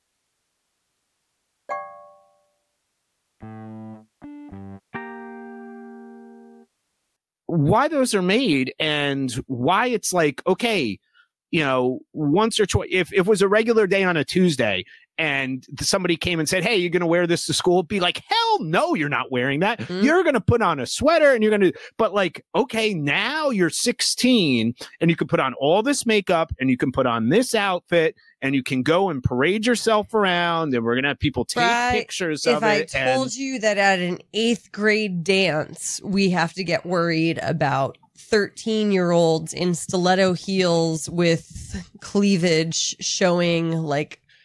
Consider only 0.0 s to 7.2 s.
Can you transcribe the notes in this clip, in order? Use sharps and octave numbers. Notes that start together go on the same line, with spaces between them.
D5 F5 G5 C#6 D#6
A2
D4
G2
A#3 G4 A#5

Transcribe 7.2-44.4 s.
Why those are made and why it's like, okay, you know, once or twice, if, if it was a regular day on a Tuesday and somebody came and said, Hey, you're going to wear this to school, be like, hell no, you're not wearing that. Mhm. You're going to put on a sweater and you're going to, but like, okay, now you're 16 and you can put on all this makeup and you can put on this outfit and you can go and parade yourself around and we're going to have people take Right. pictures if of I it. I told and, you that at an eighth grade dance, we have to get worried about 13 year olds in stiletto heels with cleavage showing like,